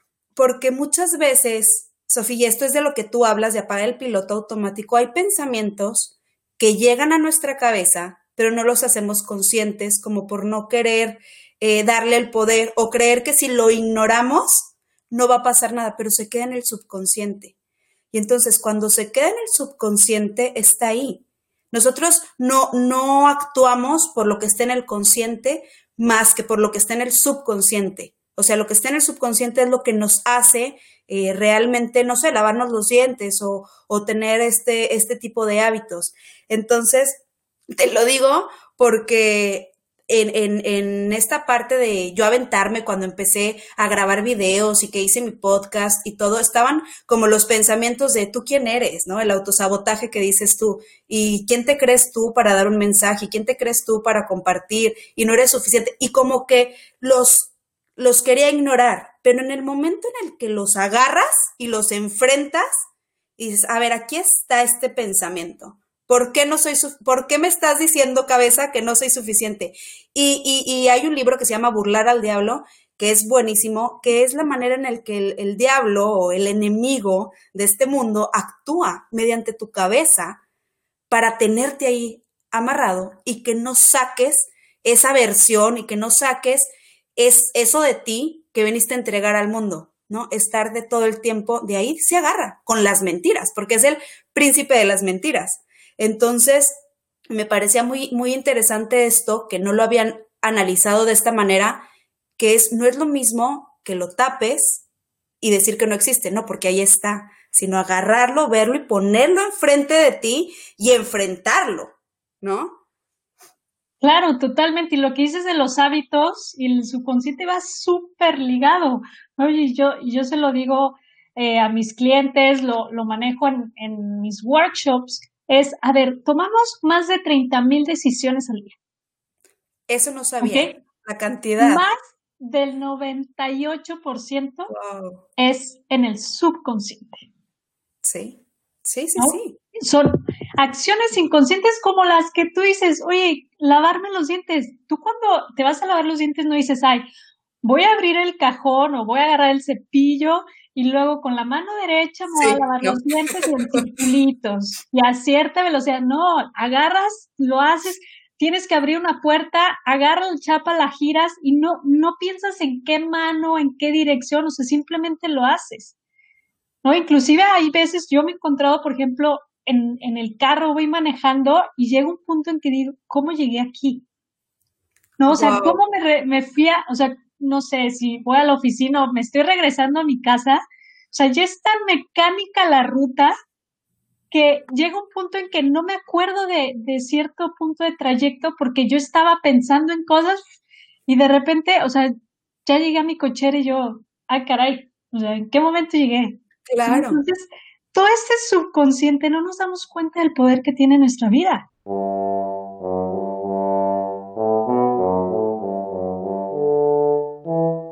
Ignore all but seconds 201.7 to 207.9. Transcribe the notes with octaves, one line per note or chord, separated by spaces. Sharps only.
G2
F#2
G2
G2
A2
B2
F#2
A2
G2
F#2
G2
D3
E3